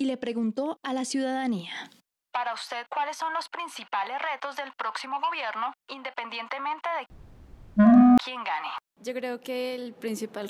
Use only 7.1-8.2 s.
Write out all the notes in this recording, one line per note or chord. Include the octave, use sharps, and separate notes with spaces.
G#3
A#3
B3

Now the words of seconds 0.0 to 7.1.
le preguntó a la ciudadanía. Para usted, ¿cuáles son los principales retos del próximo gobierno, independientemente de